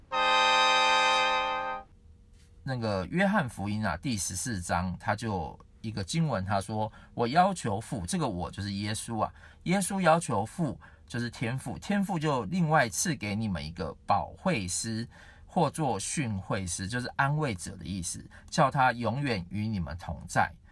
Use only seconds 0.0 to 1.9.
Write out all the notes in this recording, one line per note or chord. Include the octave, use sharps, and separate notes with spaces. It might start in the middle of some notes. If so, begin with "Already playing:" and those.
G#3 D4 C5 G5 A5 D#6